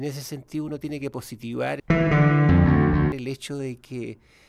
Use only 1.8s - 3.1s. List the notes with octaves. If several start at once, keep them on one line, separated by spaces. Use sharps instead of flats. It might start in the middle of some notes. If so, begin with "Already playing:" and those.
E3
D3
F2
D2
D2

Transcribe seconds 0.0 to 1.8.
ese sentido uno tiene que positivar